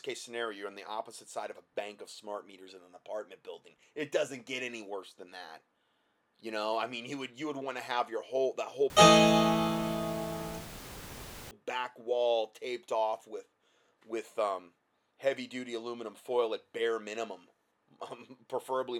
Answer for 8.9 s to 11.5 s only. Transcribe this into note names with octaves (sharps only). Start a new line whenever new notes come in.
E3 A3 G#4 D#5